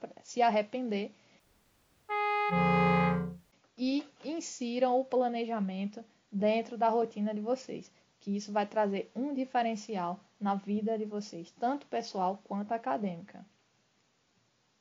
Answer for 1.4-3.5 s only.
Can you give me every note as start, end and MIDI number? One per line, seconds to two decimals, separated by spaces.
2.10 2.47 68
2.51 3.34 40
2.51 3.34 50
2.51 3.34 53
2.51 3.13 68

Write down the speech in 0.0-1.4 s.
se arrepender